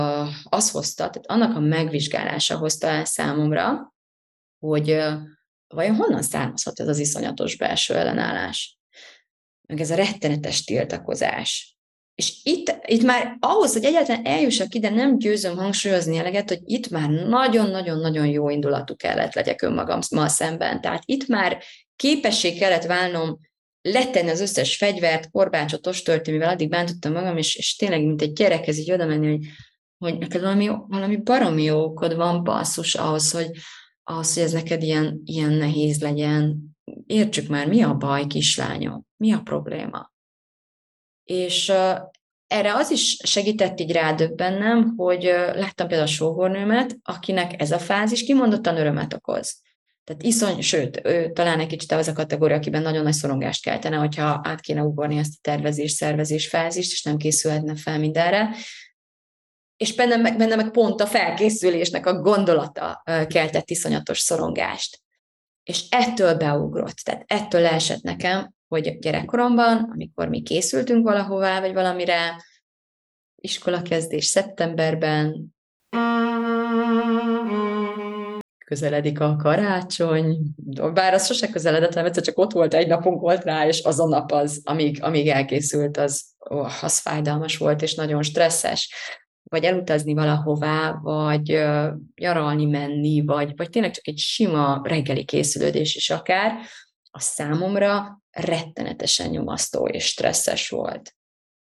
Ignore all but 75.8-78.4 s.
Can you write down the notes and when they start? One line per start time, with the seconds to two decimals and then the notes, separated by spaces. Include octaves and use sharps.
75.93 A#3
76.44 A#3
77.47 G#3
77.97 G#3